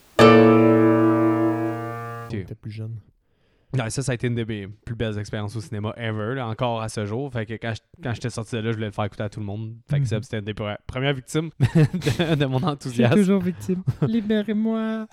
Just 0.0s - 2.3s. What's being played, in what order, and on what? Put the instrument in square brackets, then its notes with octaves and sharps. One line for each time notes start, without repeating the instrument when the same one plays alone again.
[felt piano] A#2 [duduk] E4 [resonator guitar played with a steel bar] A4 C#5 D5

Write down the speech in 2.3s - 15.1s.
on était plus jeune. Ouais, ça, ça a été une de mes plus belles expériences au cinéma ever, là, encore à ce jour. Fait que quand j'étais sorti de là, je voulais le faire écouter à tout le monde. Fait que Mhm. C'était une des pre- premières victimes de, de mon enthousiasme. toujours victime. Libérez-moi.